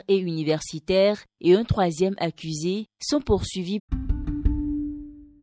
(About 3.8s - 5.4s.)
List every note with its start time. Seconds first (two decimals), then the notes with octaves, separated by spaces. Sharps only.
3.92 C4
4.09 D4
4.27 D4
4.45 D4